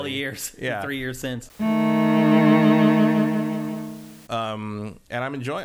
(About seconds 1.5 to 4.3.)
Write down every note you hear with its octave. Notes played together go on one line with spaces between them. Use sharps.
D#3 A3